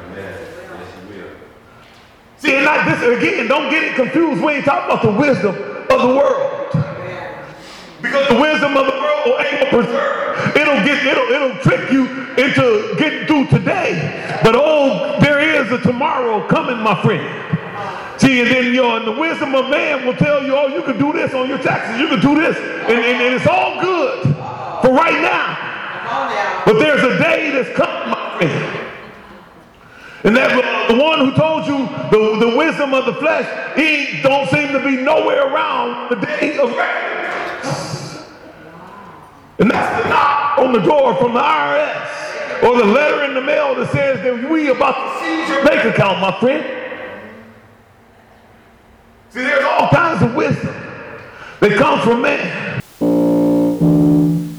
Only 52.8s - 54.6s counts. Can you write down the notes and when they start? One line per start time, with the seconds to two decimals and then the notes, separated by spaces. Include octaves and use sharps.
53.01 A#1
53.81 D2 E3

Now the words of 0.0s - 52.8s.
Amen. Yes, will. See, and like this again, don't get it confused. We ain't talking about the wisdom of the world. Because the wisdom of the world ain't gonna preserve. It'll get it'll it'll trick you into getting through today. But oh, there is a tomorrow coming, my friend. See, and then your and the wisdom of man will tell you, oh, you can do this on your taxes, you can do this, and, and, and it's all good for right now. But there's a day that's coming, my friend. And that the one who told you the, the wisdom of the flesh, he don't seem to be nowhere around the day of reckoning. And that's the knock on the door from the IRS or the letter in the mail that says that we about to seize your bank account, my friend. See, there's all kinds of wisdom that comes from man.